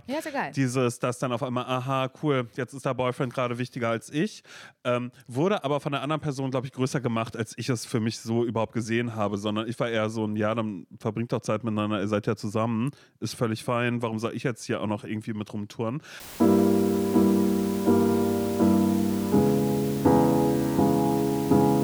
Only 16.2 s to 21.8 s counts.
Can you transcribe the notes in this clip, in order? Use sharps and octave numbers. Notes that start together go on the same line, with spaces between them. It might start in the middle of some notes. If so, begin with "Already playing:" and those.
G2 G3 A#3 E4
G2 G3 A#3 E4
G2 G3 A#3 E4
G2 G3 A#3 E4
E2 C#3 G#3
E2 C#3 G#3
E2 C#3 G#3
E2 C#3 G#3